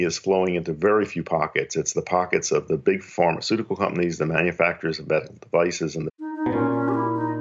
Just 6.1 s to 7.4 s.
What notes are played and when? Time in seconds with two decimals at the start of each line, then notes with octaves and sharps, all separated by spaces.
6.20 D#4
6.35 D#4
6.46 B2
6.52 A#2 C#4
6.74 C#4
6.89 G4
6.95 E4
7.16 D#4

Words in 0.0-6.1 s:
is flowing into very few pockets. It's the pockets of the big pharmaceutical companies, the manufacturers of medical devices, and the